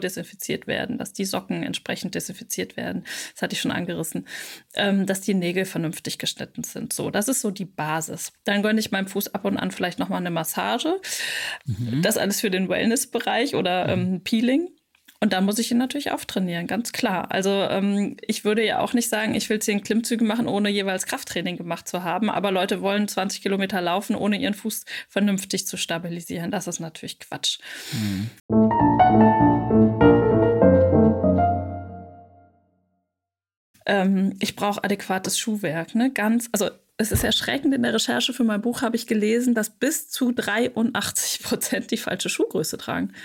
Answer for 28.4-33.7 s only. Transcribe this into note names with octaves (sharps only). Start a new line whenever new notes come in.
A2 A3
A#5
A#1 A5
F#5
A2 A3
A5
A#1
A2 A3
A#1 A#4
A4
A2 A3
A#4
F#2 C5
D#3 A3
F#2 D#5
F5